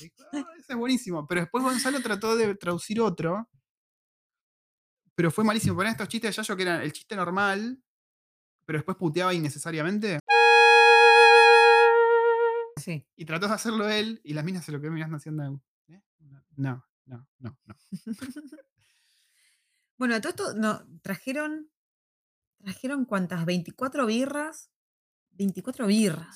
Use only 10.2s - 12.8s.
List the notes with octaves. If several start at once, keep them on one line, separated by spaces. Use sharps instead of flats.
A#4 G#5